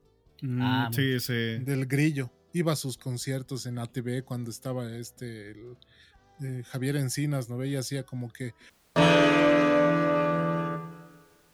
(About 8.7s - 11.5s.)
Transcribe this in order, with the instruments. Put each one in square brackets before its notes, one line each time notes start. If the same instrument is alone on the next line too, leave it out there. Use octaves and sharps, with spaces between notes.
[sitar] E2 D3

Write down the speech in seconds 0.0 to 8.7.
Mm, ah, sí, sí. Del grillo. Iba a sus conciertos en ATV cuando estaba este, Javier Encinas, ¿no veía? Hacía como que